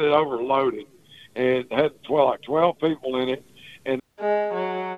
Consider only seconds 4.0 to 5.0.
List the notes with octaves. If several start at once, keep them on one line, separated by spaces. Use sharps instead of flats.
G#3
F#3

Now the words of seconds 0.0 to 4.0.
it overloaded, and had twelve, like twelve people in it, and